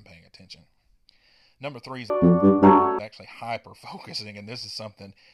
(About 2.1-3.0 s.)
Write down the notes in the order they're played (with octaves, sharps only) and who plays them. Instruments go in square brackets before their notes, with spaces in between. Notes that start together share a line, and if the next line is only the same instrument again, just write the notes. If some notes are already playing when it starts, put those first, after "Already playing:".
Already playing: [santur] D4 F#4 D5
[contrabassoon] F2
G2
[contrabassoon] G2 [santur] F#3 A3 C#4